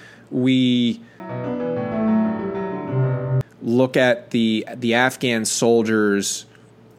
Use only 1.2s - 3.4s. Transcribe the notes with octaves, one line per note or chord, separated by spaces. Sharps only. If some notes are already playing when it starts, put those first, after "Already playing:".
Already playing: F#3 E4
B2
B3 D4
E3
A2
A3 E4
F#3
G2
G3 E4
F#3
D3
C3 D4
B2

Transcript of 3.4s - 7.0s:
look at the the Afghan soldiers